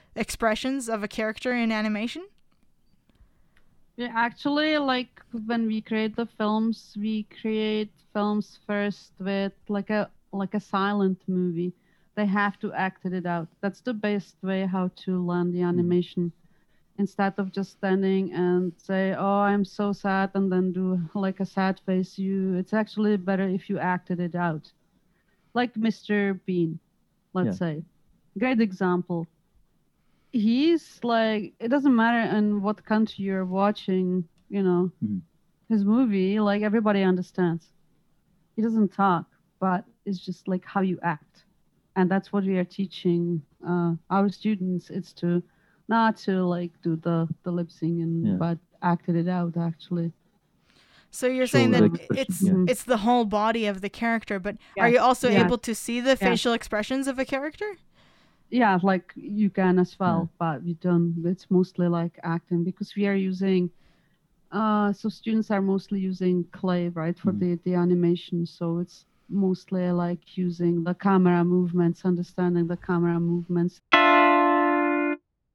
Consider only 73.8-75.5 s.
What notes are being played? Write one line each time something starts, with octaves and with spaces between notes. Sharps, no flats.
D4 F4 E5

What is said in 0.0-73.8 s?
expressions of a character in animation? Yeah, actually, like when we create the films, we create films first with like a like a silent movie. They have to act it out. That's the best way how to learn the animation. Instead of just standing and say, "Oh, I'm so sad," and then do like a sad face, you it's actually better if you acted it out. Like Mr. Bean, let's say. Great example he's like it doesn't matter in what country you're watching you know Mhm. his movie like everybody understands he doesn't talk but it's just like how you act and that's what we are teaching uh, our students it's to not to like do the the lip syncing Yeah. but acted it out actually So you're Show saying that it's yeah. it's the whole body of the character, but are you also yes. able to see the facial expressions of a character? yeah like you can as well but we don't it's mostly like acting because we are using uh so students are mostly using clay right for Mhm. the the animation so it's mostly like using the camera movements understanding the camera movements